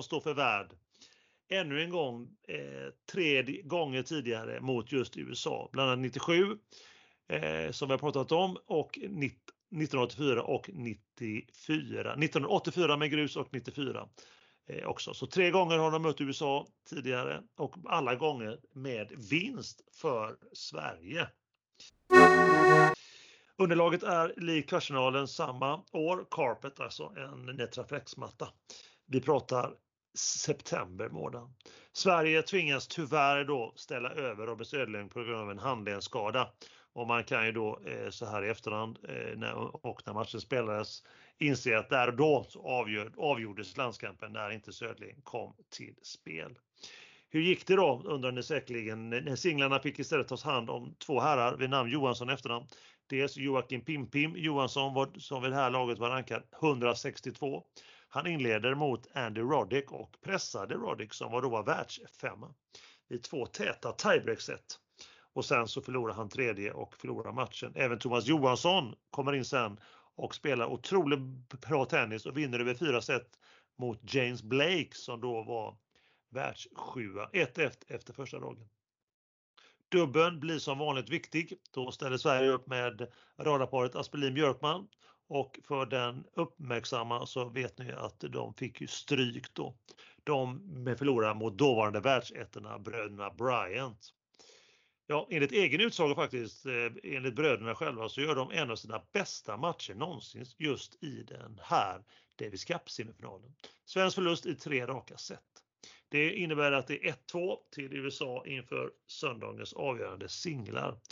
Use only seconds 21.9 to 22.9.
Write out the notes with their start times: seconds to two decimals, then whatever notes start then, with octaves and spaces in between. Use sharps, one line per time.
22.12 F2 F#4
22.29 F2
22.48 D#3
22.67 D#3